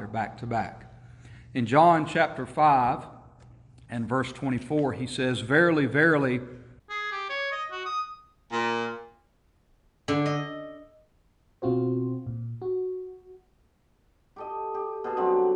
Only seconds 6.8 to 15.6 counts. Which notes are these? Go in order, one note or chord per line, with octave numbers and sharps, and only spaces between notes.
G#4
G4
C#5
D#5
F#4
D#6
A#2
D3
D#5
B2 C4 F4 F#4 C5
A#2
F#4
G4 A4 D#5
G4
B2 G#4 A5
D3 F#3 G3 C4